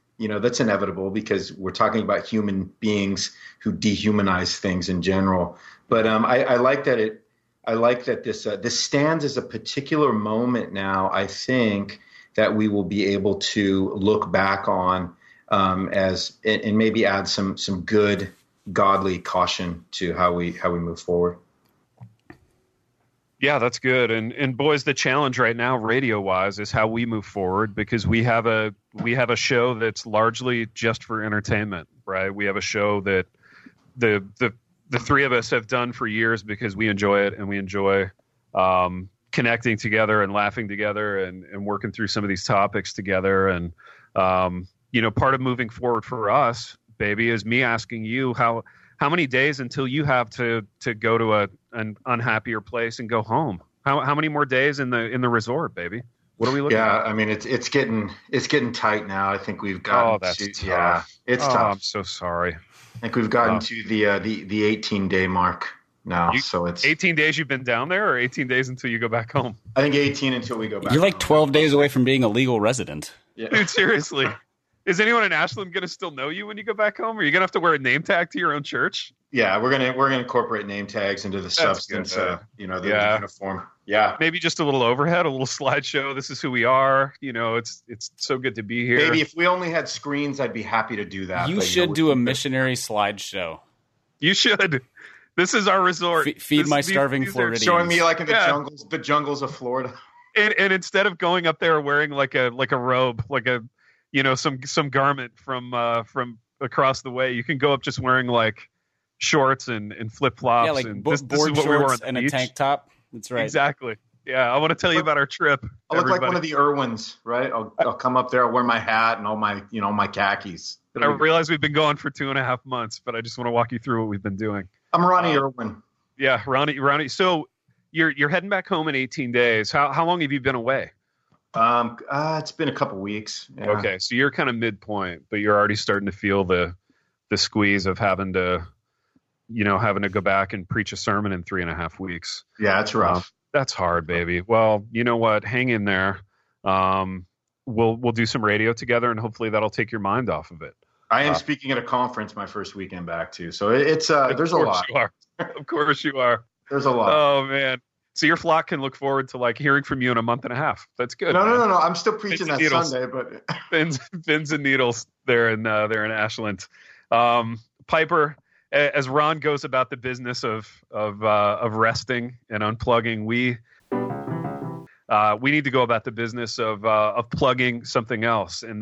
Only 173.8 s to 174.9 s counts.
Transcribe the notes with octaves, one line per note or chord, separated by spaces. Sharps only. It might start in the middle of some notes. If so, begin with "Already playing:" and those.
B2 G3 B3 D4
C#2
C3 E3
C#2
C3 E3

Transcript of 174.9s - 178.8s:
uh, we need to go about the business of uh, of plugging something else, and